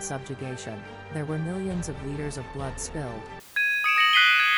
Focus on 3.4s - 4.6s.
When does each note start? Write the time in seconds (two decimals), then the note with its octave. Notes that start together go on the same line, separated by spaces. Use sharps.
3.56 G#6 D#7
3.84 D#6 C#7 D7 E7
3.96 D#6 A#6 C#7 F#7
4.13 F#6 B6 C7 D#7 G7
4.27 D#7
4.40 G#6 E7